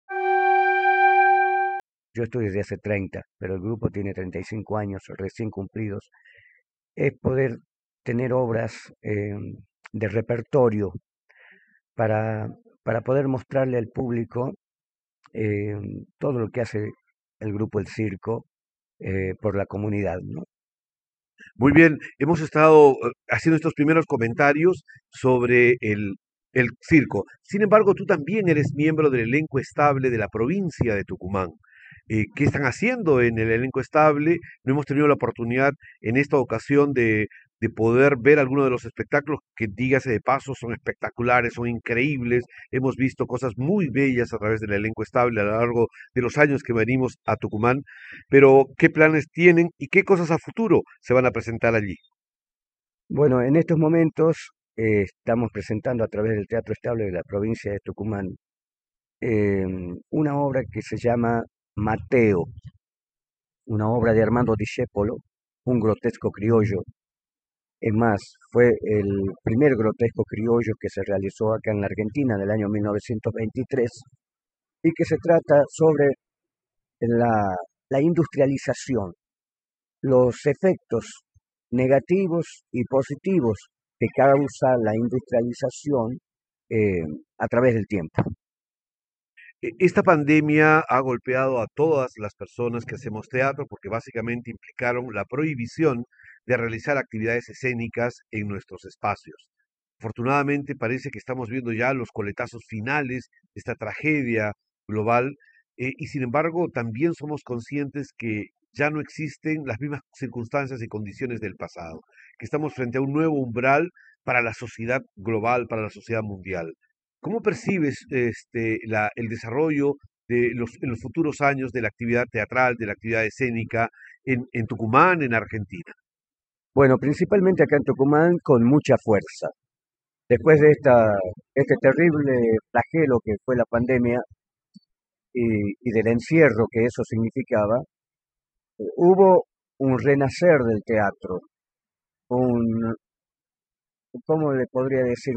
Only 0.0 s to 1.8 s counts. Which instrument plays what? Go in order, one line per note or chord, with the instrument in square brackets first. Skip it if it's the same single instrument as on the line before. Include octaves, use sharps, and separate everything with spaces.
[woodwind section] F#4 G5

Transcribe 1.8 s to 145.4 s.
yo estoy desde hace 30, pero el grupo tiene 35 años recién cumplidos, es poder tener obras eh, de repertorio para, para poder mostrarle al público eh, todo lo que hace el grupo El Circo eh, por la comunidad, ¿no? Muy bien, hemos estado eh, haciendo estos primeros comentarios sobre el, el circo. Sin embargo, tú también eres miembro del elenco estable de la provincia de Tucumán. Eh, ¿Qué están haciendo en el elenco estable? No hemos tenido la oportunidad en esta ocasión de, de poder ver algunos de los espectáculos que, dígase de paso, son espectaculares, son increíbles. Hemos visto cosas muy bellas a través del elenco estable a lo largo de los años que venimos a Tucumán. Pero, ¿qué planes tienen y qué cosas a futuro se van a presentar allí? Bueno, en estos momentos eh, estamos presentando a través del Teatro Estable de la provincia de Tucumán eh, una obra que se llama Mateo, una obra de Armando Discepolo, un grotesco criollo. Es más, fue el primer grotesco criollo que se realizó acá en la Argentina en el año 1923 y que se trata sobre la, industrialización, los efectos negativos y positivos que causa la industrialización eh, a través del tiempo. E, esta pandemia ha golpeado a todas las personas que hacemos teatro porque básicamente implicaron la prohibición de realizar actividades escénicas en nuestros espacios. Afortunadamente parece que estamos viendo ya los coletazos finales de esta tragedia global eh, y sin embargo también somos conscientes que ya no existen las mismas circunstancias y condiciones del pasado, que estamos frente a un nuevo umbral para la sociedad global, para la sociedad mundial. ¿Cómo percibes este, la, el desarrollo de los, en los futuros años de la actividad teatral, de la actividad escénica en, Tucumán, en Argentina? Bueno, principalmente acá en Tucumán con mucha fuerza. Después de esta, este terrible flagelo que fue la pandemia y, y del encierro que eso significaba, hubo un renacer del teatro, un, ¿cómo le podría decir?